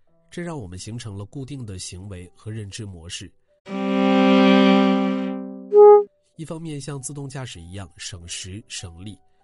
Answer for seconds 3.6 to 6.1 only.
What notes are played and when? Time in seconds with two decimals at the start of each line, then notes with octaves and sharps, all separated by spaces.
3.71 G3 C4
5.73 G#4